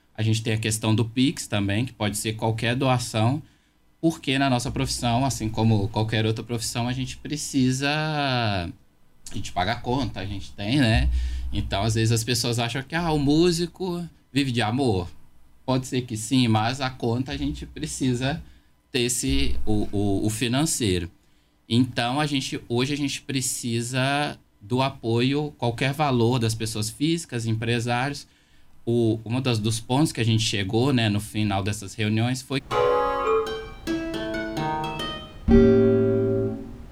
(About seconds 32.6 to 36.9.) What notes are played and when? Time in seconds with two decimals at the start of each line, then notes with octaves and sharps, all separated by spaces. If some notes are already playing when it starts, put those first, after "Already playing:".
32.71 C#4 F#4 G#4 B4 D5 C6
33.25 A4 C#6 E6
33.46 G5
33.87 E4
34.14 A3
34.34 F#5
34.57 D#3
34.84 E5
34.99 D#5
35.48 A2 A#3 C#4 G4